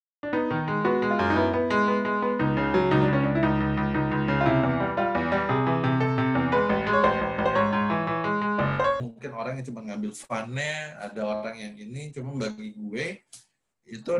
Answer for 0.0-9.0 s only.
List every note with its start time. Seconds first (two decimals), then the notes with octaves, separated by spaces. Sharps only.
0.23 D4
0.33 B3 D#4
0.51 D#3
0.68 G#3
0.85 B3 F#4
1.02 G#3
1.11 F4
1.19 F#2
1.30 D#4
1.36 B3 E4
1.54 B3
1.70 G#3
1.88 B3
2.05 G#3
2.22 B3
2.39 C#2 D#4
2.57 C#3
2.74 F#3
2.91 C#2 D#4
3.02 D4
3.08 C#2
3.13 C#4
3.23 C#2 D4
3.35 E4
3.43 C#2 D#4
3.60 C#2
3.77 C#2
3.94 C#2 D#4
4.11 C#2
4.28 C#3
4.41 F4
4.46 C3 E4
4.63 E2
4.80 G3
4.97 G3 F4
5.15 E2
5.32 G3
5.49 C3 G#4
5.66 E3
5.84 C3
6.00 C3 A4
6.18 C3
6.35 E2
6.52 G#3 B4
6.69 A1
6.87 G#3
6.93 C#5
7.04 A1 C5
7.21 A1
7.38 A1
7.46 C5
7.55 G#2 C#5
7.73 G#2
7.90 E3
8.07 E3
8.24 G#3
8.41 G#3
8.58 F#1 D5
8.80 C5
8.84 C#5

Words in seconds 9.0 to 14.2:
mungkin orang yang cuma ngambil funnya ada orang yang ini cuma bagi gue itu